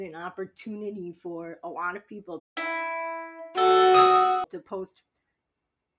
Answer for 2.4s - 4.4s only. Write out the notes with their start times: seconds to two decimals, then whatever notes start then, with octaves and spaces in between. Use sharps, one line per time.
2.57 E4
3.57 F#4 A4
3.94 D#6 E6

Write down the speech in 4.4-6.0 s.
to post